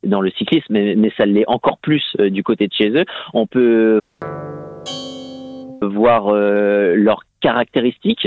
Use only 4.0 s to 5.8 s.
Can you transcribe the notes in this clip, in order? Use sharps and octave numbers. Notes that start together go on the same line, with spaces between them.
G1 D2 D3 E3
C4 C#5 F#5 G5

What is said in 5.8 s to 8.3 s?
voir euh, leur caractéristiques